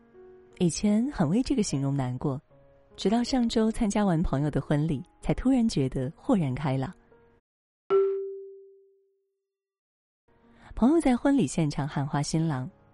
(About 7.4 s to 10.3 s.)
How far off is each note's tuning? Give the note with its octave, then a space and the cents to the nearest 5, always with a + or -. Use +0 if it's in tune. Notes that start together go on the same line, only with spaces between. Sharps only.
G4 -5